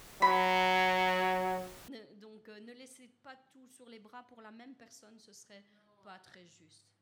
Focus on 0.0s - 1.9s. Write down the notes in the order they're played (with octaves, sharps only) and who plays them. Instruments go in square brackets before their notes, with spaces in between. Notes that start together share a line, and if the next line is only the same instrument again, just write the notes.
[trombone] F#3 [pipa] B5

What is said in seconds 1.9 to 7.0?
Donc ne laissez pas tout sur les bras pour la même personne, ce serait pas très juste.